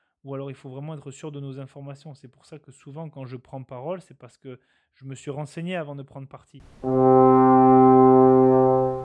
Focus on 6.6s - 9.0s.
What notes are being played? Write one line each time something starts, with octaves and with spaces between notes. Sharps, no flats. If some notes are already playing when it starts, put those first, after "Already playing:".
C3 C4